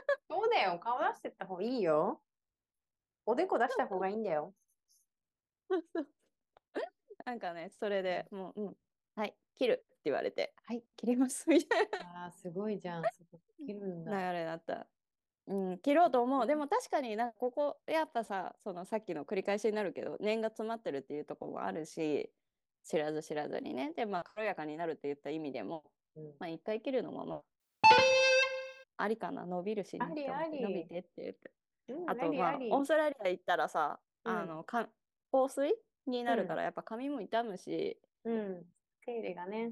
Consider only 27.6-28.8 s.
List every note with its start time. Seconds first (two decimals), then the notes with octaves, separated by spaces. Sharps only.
27.84 A5
27.91 B4
27.99 C5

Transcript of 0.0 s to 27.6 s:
そうだよ。顔出してった方がいいよ。おでこ出した方がいいんだよ。なんかねそれでもう、うん、はい切るって言われてはい切りますみたい ああ、すごいじゃん。切るんだ。な流れだった。うん、切ろうと思う。でも確かになんかここやっぱさそのさっきの繰り返しになるけど念が詰まってるっていうところもあるし知らず知らずにねでまあ軽やかになるって言った意味でもうんまあ一回切るのもまあ